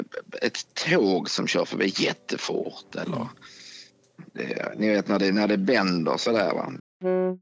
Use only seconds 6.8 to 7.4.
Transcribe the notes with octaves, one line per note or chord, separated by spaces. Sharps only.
F#3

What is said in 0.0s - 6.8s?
ett tåg som kör förbi jättefort eller det, ni vet när det, när det bänder sådär va.